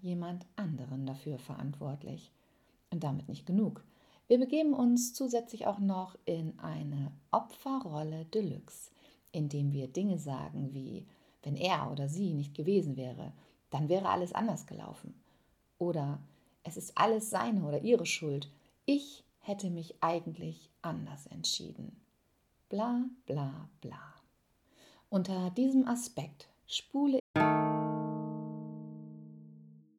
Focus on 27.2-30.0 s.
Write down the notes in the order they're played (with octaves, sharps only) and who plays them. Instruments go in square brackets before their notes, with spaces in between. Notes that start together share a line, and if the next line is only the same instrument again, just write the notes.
[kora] D#3 A3